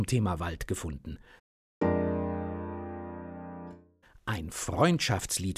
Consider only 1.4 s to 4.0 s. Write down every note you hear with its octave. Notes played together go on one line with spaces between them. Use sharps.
F2 G#3 D4 A#4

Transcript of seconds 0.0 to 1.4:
Thema Wald gefunden.